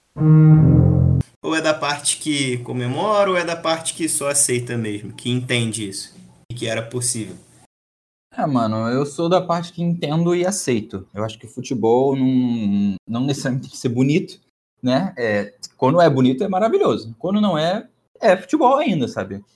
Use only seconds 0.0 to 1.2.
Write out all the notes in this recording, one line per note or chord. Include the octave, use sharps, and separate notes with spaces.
D#3
F1